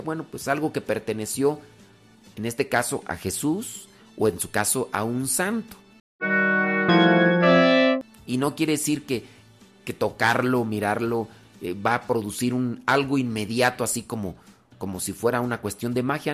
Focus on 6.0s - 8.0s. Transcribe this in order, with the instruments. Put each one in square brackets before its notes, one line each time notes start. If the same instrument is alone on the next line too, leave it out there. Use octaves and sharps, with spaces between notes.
[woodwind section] D#3 G3 F#4
[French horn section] E3 A3 E4 [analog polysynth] F3 G#6
[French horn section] C4 C5 [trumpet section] D5 E5